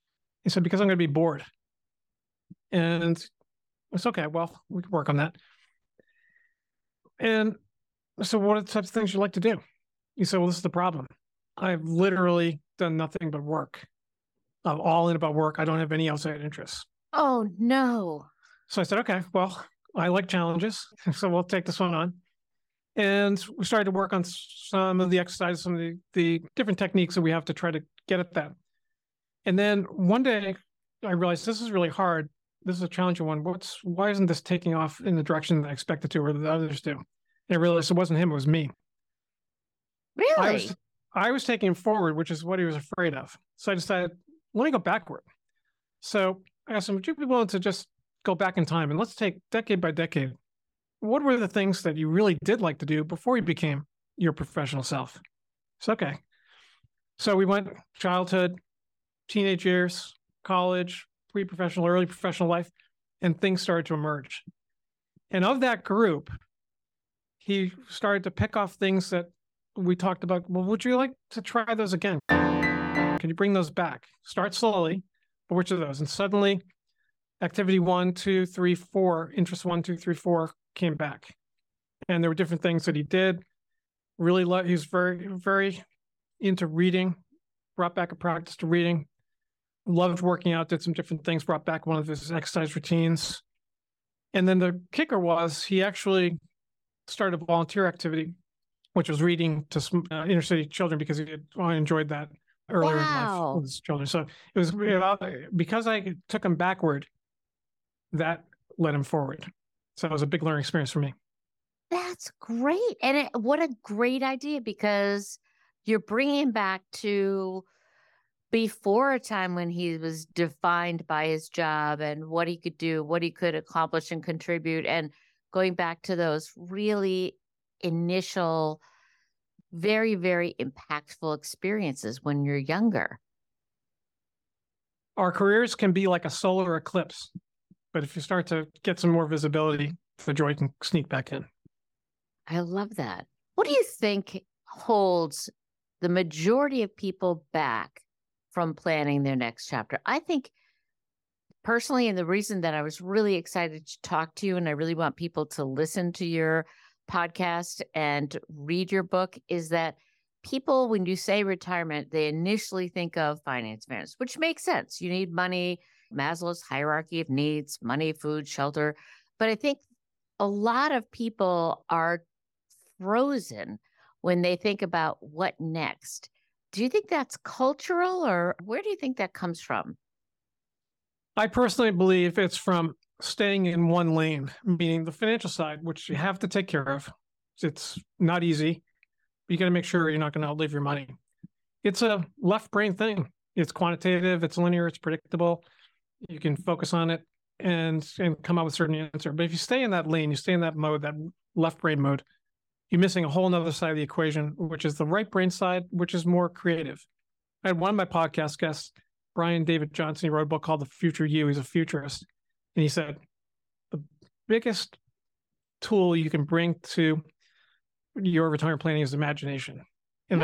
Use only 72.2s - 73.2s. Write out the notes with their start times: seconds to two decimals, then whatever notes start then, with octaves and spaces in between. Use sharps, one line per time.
72.29 E2 D3 F3 A6
72.63 B6
72.95 D3 F3 B6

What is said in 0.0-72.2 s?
He said, because I'm going to be bored. And it's okay. Well, we can work on that. And so, what are the types of things you like to do? You say, well, this is the problem. I've literally done nothing but work. I'm all in about work. I don't have any outside interests. Oh, no. So I said, okay, well, I like challenges. So we'll take this one on. And we started to work on some of the exercises, some of the, the different techniques that we have to try to get at that. And then one day I realized this is really hard this is a challenging one. What's why isn't this taking off in the direction that I expected to or the others do? And I realized it wasn't him, it was me. Really? I was, I was taking him forward, which is what he was afraid of. So I decided, let me go backward. So I asked him, would you be willing to just go back in time and let's take decade by decade what were the things that you really did like to do before you became your professional self? It's okay. So we went childhood, teenage years, college, pre professional, early professional life, and things started to emerge. And of that group, he started to pick off things that we talked about. Well, would you like to try those again?